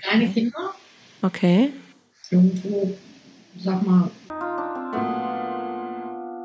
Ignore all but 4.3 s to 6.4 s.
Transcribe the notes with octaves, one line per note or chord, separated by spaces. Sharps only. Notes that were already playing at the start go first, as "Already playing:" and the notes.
Already playing: F2 D#4
F4
D4
C4
A#2 F#3 A3 B3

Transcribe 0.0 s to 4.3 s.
kleine Kinder. Okay. Irgendwo, sag mal,